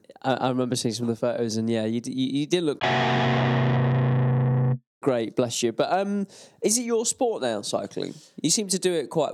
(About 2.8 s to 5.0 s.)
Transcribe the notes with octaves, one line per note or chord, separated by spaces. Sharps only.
C3 A#3 F#4 E5 F#5 G#5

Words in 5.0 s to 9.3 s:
great, bless you. But um, is it your sport now, cycling? You seem to do it quite.